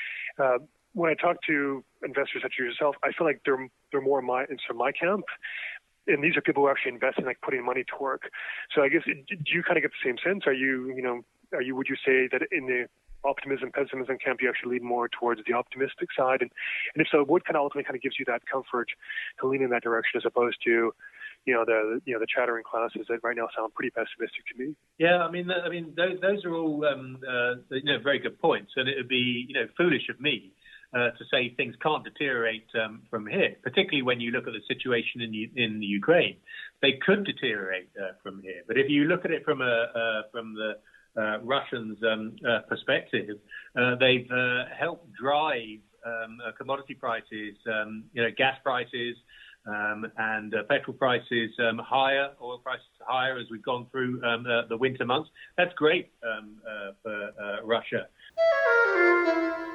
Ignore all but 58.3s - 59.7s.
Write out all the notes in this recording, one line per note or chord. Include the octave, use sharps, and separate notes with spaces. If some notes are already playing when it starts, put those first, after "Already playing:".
E5
C#5
A#4
G4
F4
E4